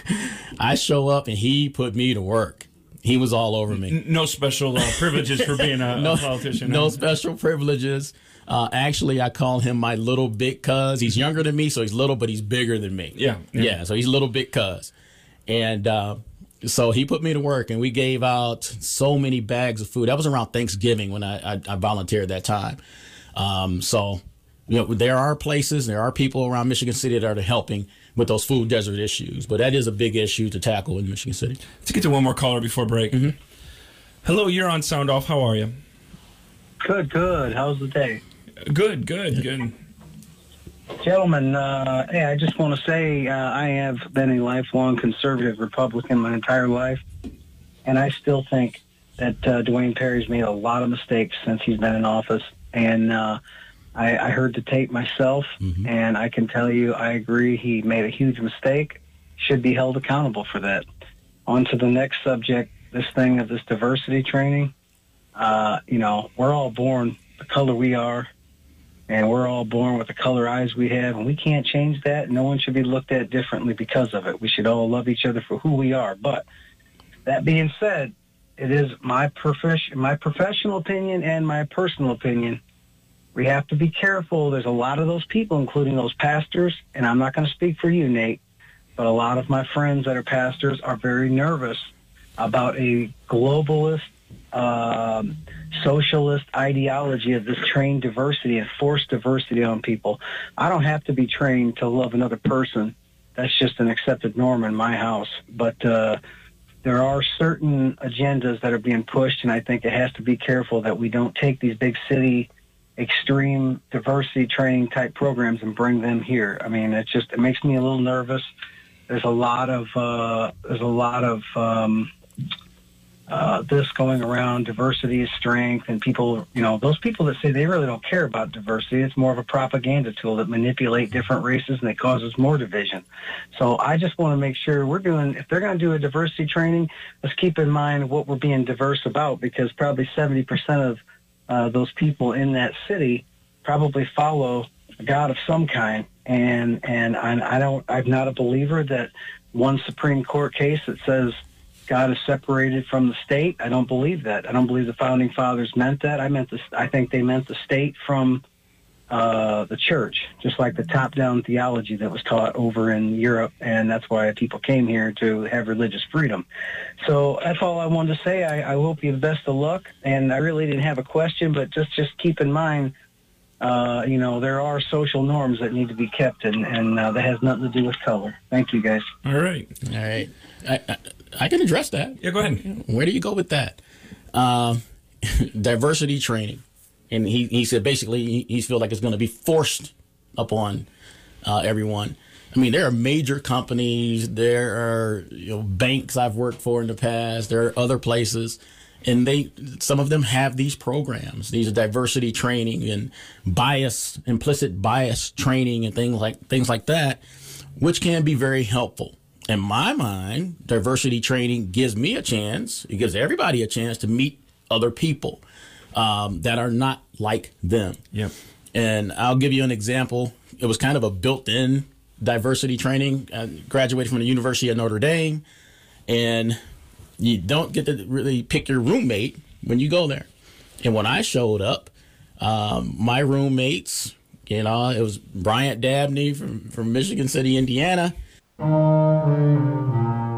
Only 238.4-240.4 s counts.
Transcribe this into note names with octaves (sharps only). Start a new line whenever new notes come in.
D#3
D3
C3
A#2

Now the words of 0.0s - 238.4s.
I show up and he put me to work. He was all over me. No special uh, privileges for being a, no, a politician. No special privileges. Uh, actually, I call him my little big cuz. He's younger than me, so he's little, but he's bigger than me. Yeah. Yeah, yeah so he's a little big cuz. And uh, so he put me to work, and we gave out so many bags of food. That was around Thanksgiving when I, I, I volunteered that time. Um, so you know, there are places, there are people around Michigan City that are helping with those food desert issues, but that is a big issue to tackle in Michigan City. Let's get to one more caller before break. Mm-hmm. Hello, you're on Sound Off. How are you? Good, good. How's the day? Good, good, good. Gentlemen, uh, hey, I just want to say uh, I have been a lifelong conservative Republican my entire life, and I still think that uh, Duane Parry's made a lot of mistakes since he's been in office, and uh, I, I heard the tape myself, mm-hmm. and I can tell you, I agree. He made a huge mistake. Should be held accountable for that. On to the next subject. This thing of this diversity training. Uh, you know, we're all born the color we are, and we're all born with the color eyes we have, and we can't change that. No one should be looked at differently because of it. We should all love each other for who we are. But that being said, it is my profession, my professional opinion, and my personal opinion we have to be careful. There's a lot of those people, including those pastors, and I'm not going to speak for you, Nate, but a lot of my friends that are pastors are very nervous about a globalist, um, socialist ideology of this trained diversity and forced diversity on people. I don't have to be trained to love another person. That's just an accepted norm in my house. But uh, there are certain agendas that are being pushed, and I think it has to be careful that we don't take these big city extreme diversity training type programs and bring them here. I mean, it just it makes me a little nervous. There's a lot of uh, there's a lot of um, uh, this going around diversity is strength and people you know those people that say they really don't care about diversity it's more of a propaganda tool that manipulate different races and it causes more division. So i just want to make sure we're doing if they're going to do a diversity training let's keep in mind what we're being diverse about because probably 70% of uh, those people in that city probably follow a god of some kind. And and I, I don't i'm not a believer that one supreme court case that says God is separated from the state. I don't believe that. I don't believe the founding fathers meant that. I meant this. I think they meant the state from uh, the church, just like the top-down theology that was taught over in Europe, and that's why people came here to have religious freedom. So that's all I wanted to say. I, I hope you the best of luck, and I really didn't have a question, but just just keep in mind uh, you know, there are social norms that need to be kept, and, and uh, that has nothing to do with color. Thank you, guys. All right. All right. I, I, I can address that. Yeah, go ahead. Where do you go with that? Um, diversity training. And he, he said basically he, he feels like it's going to be forced upon uh, everyone. I mean, there are major companies, there are you know, banks I've worked for in the past, there are other places and they some of them have these programs these diversity training and bias implicit bias training and things like things like that which can be very helpful in my mind diversity training gives me a chance it gives everybody a chance to meet other people um, that are not like them Yep. and i'll give you an example it was kind of a built-in diversity training I graduated from the university of notre dame and you don't get to really pick your roommate when you go there. And when I showed up, um, my roommates, you know, it was Bryant Dabney from, from Michigan City, Indiana,